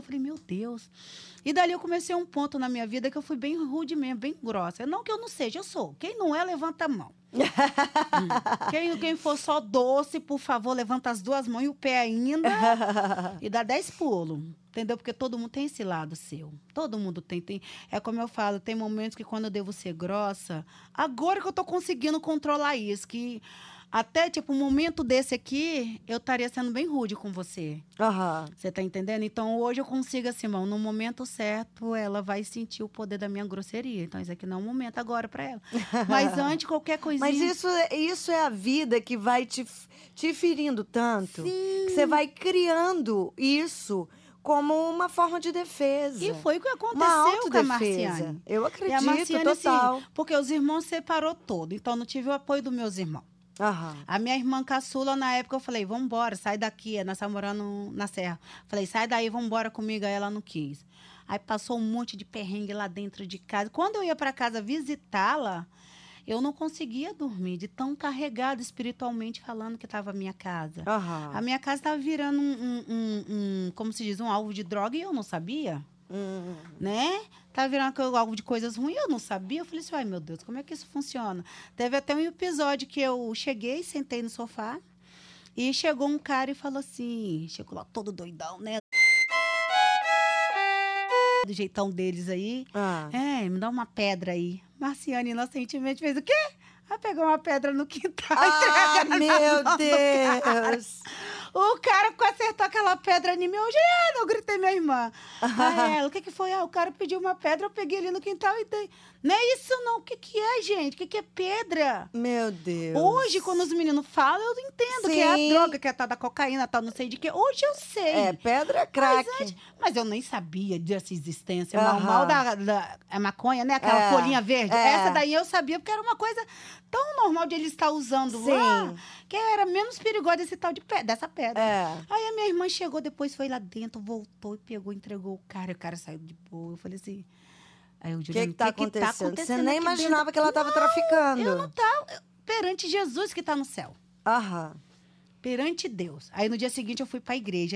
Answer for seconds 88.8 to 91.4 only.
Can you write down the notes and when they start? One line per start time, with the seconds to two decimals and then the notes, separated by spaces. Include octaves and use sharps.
88.94 C7
89.30 E5 C6
89.70 F#5 G#5
90.04 E5 G#5
90.53 G4
91.10 B4